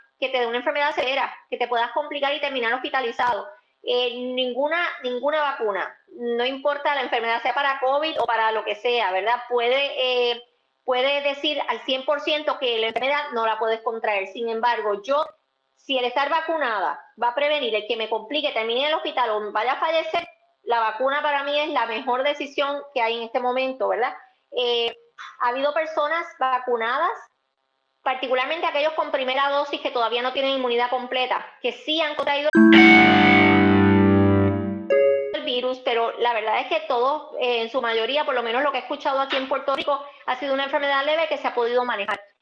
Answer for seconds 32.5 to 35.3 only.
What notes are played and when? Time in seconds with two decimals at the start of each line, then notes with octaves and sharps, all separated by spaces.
32.53 A3 E4 G6
32.74 G2 F#5
34.90 G#4 C#5